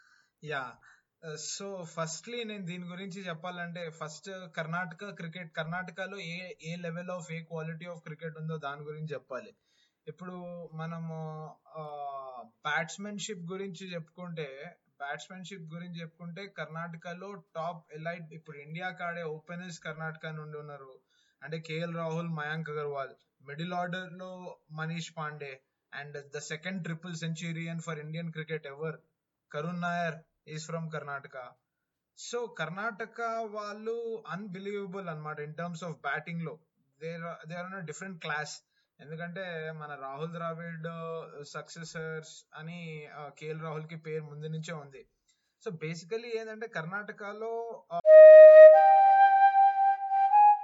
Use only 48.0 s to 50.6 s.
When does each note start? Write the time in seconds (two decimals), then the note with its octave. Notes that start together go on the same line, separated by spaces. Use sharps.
48.06 D#5
48.73 G5
50.08 G5
50.31 G#5